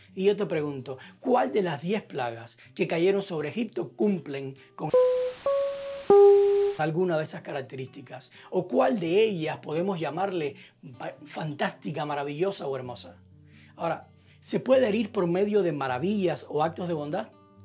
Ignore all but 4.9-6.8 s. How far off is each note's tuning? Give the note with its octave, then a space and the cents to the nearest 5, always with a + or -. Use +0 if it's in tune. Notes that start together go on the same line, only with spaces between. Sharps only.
B4 +35
C#5 +5
G4 +45